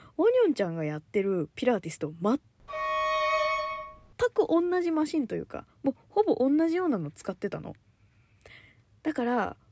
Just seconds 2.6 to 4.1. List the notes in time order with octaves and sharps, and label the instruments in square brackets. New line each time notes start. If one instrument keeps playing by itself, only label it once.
[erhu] D#5 [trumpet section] C#6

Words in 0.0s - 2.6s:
オニョンちゃんがやってるピラティスと全